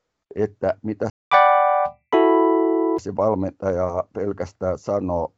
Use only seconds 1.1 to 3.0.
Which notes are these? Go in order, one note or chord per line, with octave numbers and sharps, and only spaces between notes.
D5 F#5 G5 B5 D6
E4 F#4 A4 B5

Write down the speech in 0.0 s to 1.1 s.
että mitä